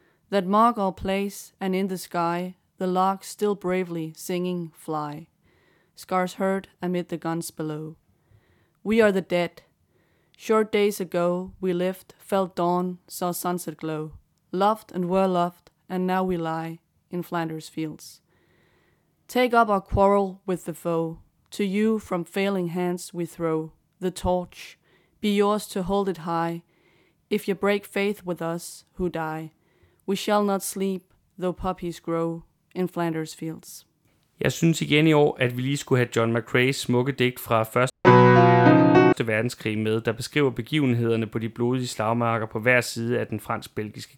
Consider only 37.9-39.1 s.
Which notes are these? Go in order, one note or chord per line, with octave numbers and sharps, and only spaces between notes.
B2 F#3 B4
F4
C#3 F3 D#4
F#4